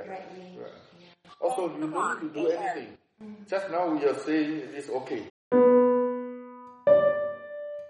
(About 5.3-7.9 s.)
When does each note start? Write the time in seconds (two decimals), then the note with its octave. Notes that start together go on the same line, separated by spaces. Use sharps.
5.52 B3
6.87 D5